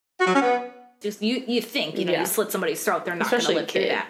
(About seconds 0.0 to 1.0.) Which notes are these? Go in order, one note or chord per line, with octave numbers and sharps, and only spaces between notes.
F#4
F#3
C#4
B3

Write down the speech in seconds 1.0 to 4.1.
Just you you think, you know, Yeah. you slit somebody's throat, they're not Especially a live through that.